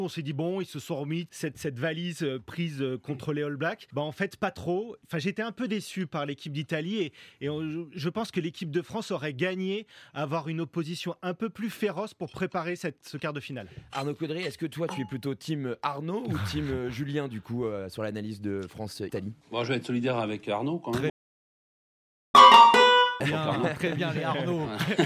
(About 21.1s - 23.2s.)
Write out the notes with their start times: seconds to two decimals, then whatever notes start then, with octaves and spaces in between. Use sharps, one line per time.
22.35 C5 B5 C#6 D6
22.52 A#5 D6
22.74 B4